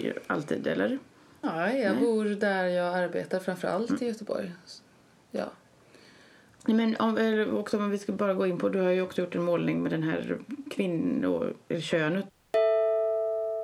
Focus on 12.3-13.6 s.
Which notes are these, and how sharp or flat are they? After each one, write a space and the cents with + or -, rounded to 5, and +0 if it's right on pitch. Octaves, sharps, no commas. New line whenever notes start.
A4 +5 E5 +0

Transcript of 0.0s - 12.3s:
mm. alltid eller? Ja, jag Nej. bor där jag arbetar framförallt mm. i Göteborg. Ja. Men om, också om vi ska bara gå in på, du har ju också gjort en målning med den här kvinno, könet